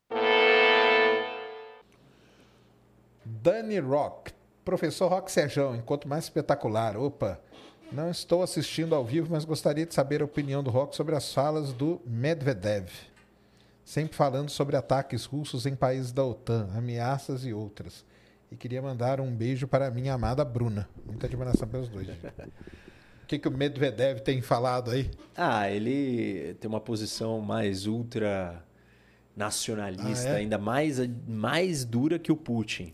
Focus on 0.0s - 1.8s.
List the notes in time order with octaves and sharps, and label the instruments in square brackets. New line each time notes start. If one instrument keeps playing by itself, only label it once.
[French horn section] A2 A#3 B3 A4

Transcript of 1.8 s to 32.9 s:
Dani Rock. Professor Rock Serjão, enquanto mais espetacular. Opa, não estou assistindo ao vivo, mas gostaria de saber a opinião do Rock sobre as falas do Medvedev. Sempre falando sobre ataques russos em países da OTAN, ameaças e outras e queria mandar um beijo para a minha amada Bruna. Muita admiração pelos dois. o que, que o Medvedev tem falado aí? Ah, ele tem uma posição mais ultra nacionalista, ah, é? ainda mais, mais dura que o Putin.